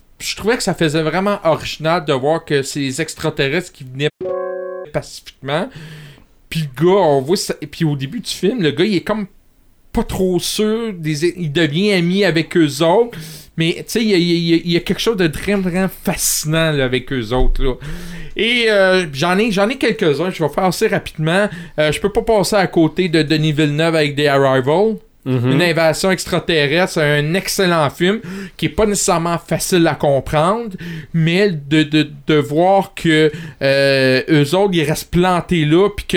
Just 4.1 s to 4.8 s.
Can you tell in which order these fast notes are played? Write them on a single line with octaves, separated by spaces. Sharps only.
F#4 C#5 C5